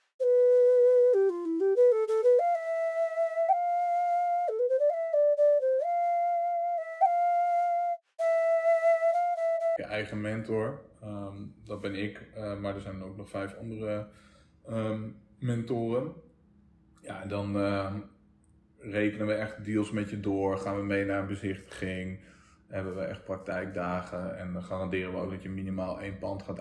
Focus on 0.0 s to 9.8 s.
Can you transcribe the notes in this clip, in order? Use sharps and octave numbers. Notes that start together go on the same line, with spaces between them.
C5
B4
G4
F4
E4
G4
B4
A4
A4
B4
F5
E5
G5
F5
A4
B4
C5
D5
F5
E5
D5
D5
C5
F5
E5
G5
F5
E5
F5
E5
E5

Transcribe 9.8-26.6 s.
je eigen mentor. Um, dat ben ik, maar er zijn ook nog vijf andere mentoren. Ja, en dan uh, rekenen we echt deals met je door. Gaan we mee naar een bezichtiging. hebben we echt praktijkdagen en dan garanderen we ook dat je minimaal één pand gaat